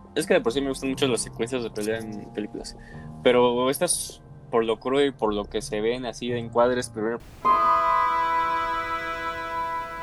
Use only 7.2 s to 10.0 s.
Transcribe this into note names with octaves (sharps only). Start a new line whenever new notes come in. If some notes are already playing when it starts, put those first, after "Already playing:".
E4 B4 C6 D#6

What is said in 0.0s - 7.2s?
es que de por sí me gustan mucho las secuencias de pelea en películas, pero estas por lo crudo y por lo que se ven así de encuadres, primer